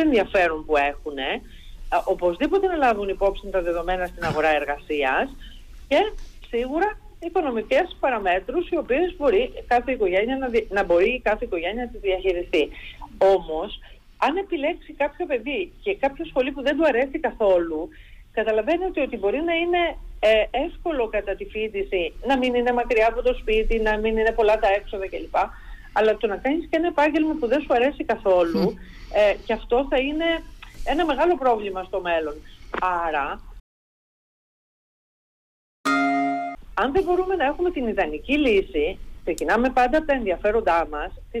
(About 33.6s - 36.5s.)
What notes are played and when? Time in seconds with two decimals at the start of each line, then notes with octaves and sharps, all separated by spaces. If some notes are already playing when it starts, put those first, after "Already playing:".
35.85 C#3 D#5 F5